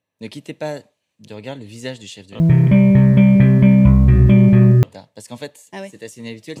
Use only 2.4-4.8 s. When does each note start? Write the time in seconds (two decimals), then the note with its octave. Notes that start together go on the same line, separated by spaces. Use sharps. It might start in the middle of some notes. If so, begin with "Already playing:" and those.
Already playing: E3
2.49 C3
2.71 G3
2.95 C3
3.17 G3
3.40 C3
3.62 G3
3.85 C2
4.08 B2
4.29 G3
4.52 B2